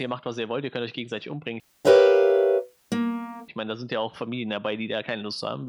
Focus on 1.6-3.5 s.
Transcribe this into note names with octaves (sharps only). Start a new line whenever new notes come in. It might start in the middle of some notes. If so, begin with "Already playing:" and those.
G4 A#4 B4 C#5 E5 F5
A#3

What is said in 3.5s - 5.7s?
Ich meine, da sind ja auch Familien dabei, die da keine Lust haben.